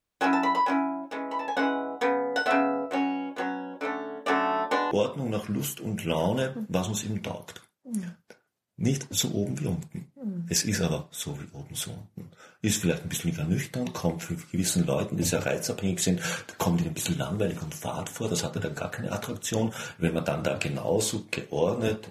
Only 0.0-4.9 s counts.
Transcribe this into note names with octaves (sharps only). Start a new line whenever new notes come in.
F#3 C#4 E4 G#5
A5
B5
B5
F#3 C#4 E4 G#5
E3 G#3 C#4
B5
A5
G#5
E3 G#3 C#4 F#5
C#3 F#3 B3
F#5
C#3 F#3 B3 E5
B2 F#3 C#4
B2 F#3 C#4
D3 F#3 A3 C#4
D3 F#3 A3 C#4 D5
B2 G#3 D4